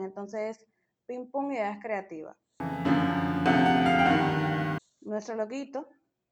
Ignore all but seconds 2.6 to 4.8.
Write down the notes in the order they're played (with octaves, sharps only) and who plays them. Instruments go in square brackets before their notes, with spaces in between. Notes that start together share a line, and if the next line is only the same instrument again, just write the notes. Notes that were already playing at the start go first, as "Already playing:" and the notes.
Already playing: [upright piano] F2 C#3 E3
F#2 D3 F3
D2 C3 F3 F#5
F#5
F5
G5
G2 D#3 F#5